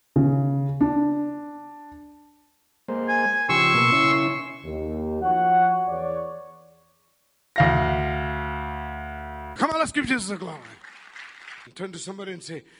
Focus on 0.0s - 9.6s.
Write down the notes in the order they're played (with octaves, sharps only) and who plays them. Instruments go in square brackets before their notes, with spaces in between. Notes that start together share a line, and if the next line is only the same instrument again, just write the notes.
[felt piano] C#3
D4
[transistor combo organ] G#3 A#3 C5
[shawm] G#5
[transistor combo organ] C#3 F3 G4 [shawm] C6 [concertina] C#6 E6
[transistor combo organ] B2 A#3
C#3 C#4 E4
[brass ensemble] D#2
F3 F#4 C#5 F#5
E2 C#5 D5
[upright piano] D2 F5 A#6